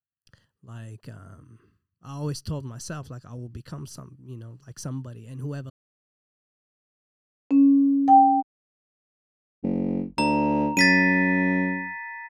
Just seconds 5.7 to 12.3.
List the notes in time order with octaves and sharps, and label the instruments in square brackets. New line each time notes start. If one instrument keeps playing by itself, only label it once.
[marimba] C#4
G5
[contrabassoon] F#1
[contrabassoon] D2 [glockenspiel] A#5
[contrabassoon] F#2 [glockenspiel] A6 B6 D#7